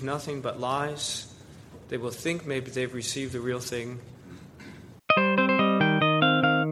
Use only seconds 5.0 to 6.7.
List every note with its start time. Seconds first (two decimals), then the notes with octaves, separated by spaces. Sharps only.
5.10 D#5
5.17 G3 C5
5.38 C4 C5
5.49 C5
5.59 G3 D#5
5.80 D#3 G5
6.01 D#3 D#5
6.22 C4 F5
6.43 D#3 F5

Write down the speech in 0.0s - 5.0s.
nothing but lies. They will think maybe they've received the real thing,